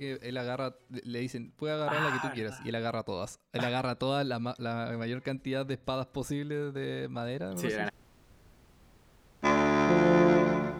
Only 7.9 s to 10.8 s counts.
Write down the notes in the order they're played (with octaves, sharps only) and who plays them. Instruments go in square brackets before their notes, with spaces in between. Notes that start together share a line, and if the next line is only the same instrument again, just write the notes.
[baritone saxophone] D2
[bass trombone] F3